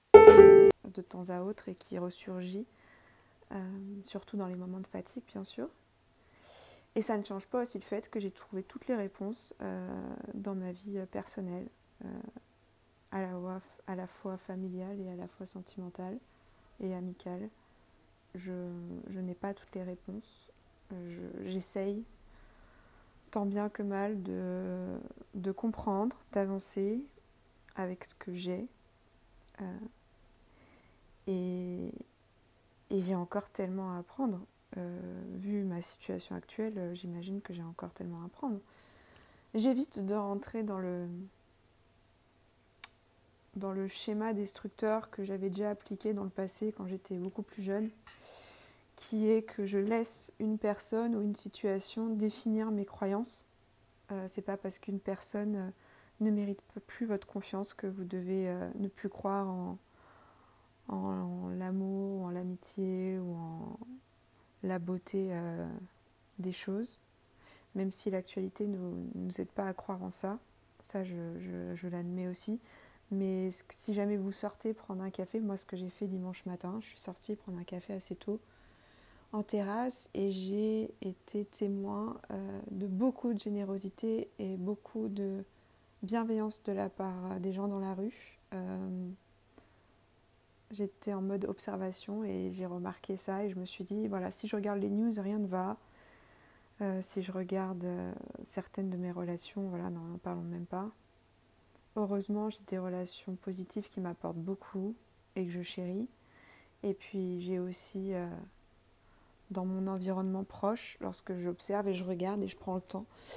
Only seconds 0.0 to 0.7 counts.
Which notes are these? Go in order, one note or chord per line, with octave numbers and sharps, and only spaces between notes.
A4
A4
G4